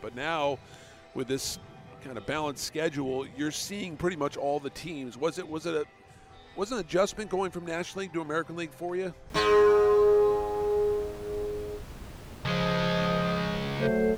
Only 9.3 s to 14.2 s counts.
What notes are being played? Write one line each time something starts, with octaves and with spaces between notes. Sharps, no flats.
G#2 G#3
C#2 F3 G#3 D#5
F#3 A3 C5